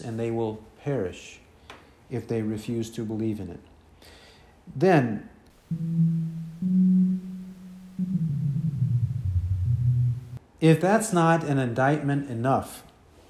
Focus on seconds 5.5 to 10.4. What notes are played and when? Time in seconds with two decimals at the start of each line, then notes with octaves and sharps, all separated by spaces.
5.71 E3
6.62 F#3
7.99 F#3
8.14 E3
8.29 C#3
8.44 C#3
8.56 E3
8.67 C#3
8.78 B2
8.90 B2
9.01 G#2
9.24 F#2
9.35 E2
9.51 F#2
9.66 B2
9.81 B2